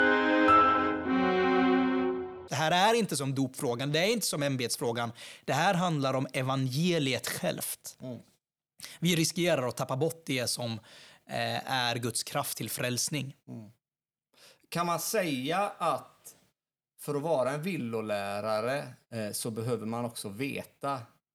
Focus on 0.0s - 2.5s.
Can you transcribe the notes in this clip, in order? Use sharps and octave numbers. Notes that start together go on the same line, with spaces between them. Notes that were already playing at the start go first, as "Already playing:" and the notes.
Already playing: C4 D#4 G#4 C5 F#6
E6
F#3 C4 F#4